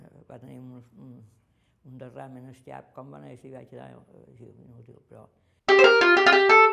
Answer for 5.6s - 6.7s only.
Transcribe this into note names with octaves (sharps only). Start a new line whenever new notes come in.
G4
C5
A#4
F4
G4
F4
G4
A4